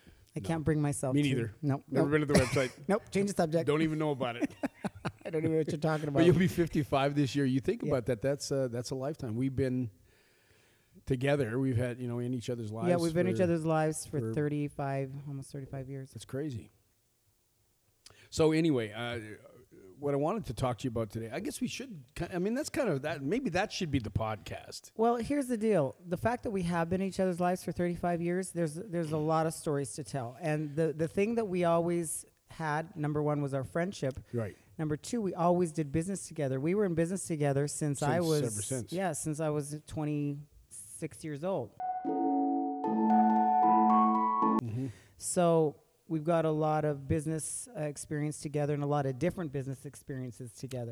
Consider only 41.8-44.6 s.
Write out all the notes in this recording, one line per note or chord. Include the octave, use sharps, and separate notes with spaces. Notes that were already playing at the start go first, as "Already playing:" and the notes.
Already playing: F#5
C#4 E4 A4
A3 E4 A4 A5
F#5
A5
F#5
A3 E4 A4 B5
C#6
B5
A3 C#4 E4 A4 A5